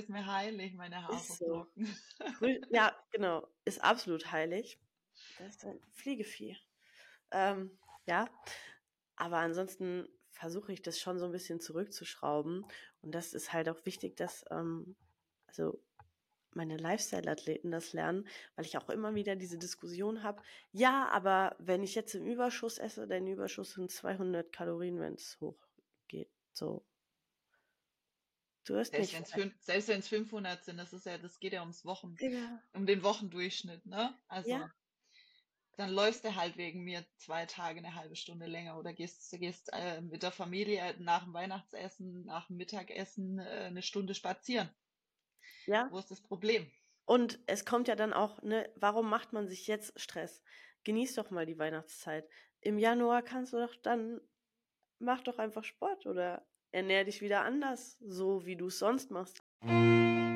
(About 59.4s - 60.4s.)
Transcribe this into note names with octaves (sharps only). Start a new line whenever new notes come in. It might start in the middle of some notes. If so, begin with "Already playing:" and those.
A#2 F4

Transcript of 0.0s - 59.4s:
ist mir heilig, meine Haferflocken. So. ja, genau. Ist absolut heilig. Das ist ein Fliegevieh. Ähm, ja. Aber ansonsten versuche ich das schon so ein bisschen zurückzuschrauben. Und das ist halt auch wichtig, dass, ähm, also meine Lifestyle-Athleten das lernen, weil ich auch immer wieder diese Diskussion habe. Ja, aber wenn ich jetzt im Überschuss esse, dein Überschuss sind 200 Kalorien, wenn es hoch. So. Du hast selbst nicht. Wenn's selbst wenn es 500 sind, das ist ja, das geht ja ums Wochen, ja. um den Wochendurchschnitt, ne? Also. Ja. dann läufst du halt wegen mir zwei Tage eine halbe Stunde länger oder gehst, gehst äh, mit der Familie nach dem Weihnachtsessen, nach dem Mittagessen äh, eine Stunde spazieren. Ja. Wo ist das Problem? Und es kommt ja dann auch, ne, warum macht man sich jetzt Stress? Genieß doch mal die Weihnachtszeit. Im Januar kannst du doch dann, mach doch einfach Sport oder ernähr dich wieder anders, so wie du es sonst machst.